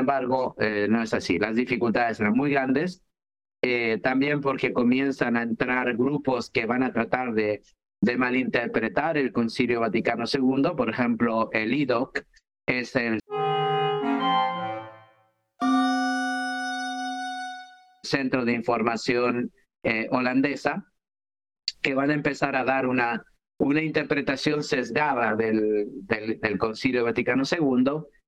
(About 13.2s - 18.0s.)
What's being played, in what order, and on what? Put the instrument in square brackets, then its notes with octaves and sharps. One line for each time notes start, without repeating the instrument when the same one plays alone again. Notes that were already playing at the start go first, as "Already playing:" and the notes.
[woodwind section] D3 D#3 C4 G#4
A#3 B3 C#4
F3 G5 C6
A2
[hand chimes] C4 D6 [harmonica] F#5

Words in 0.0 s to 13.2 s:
embargo, eh, no es así. Las dificultades eran muy grandes, también porque comienzan a entrar grupos que van a tratar de, de malinterpretar el Concilio Vaticano II. Por ejemplo, el IDOC es el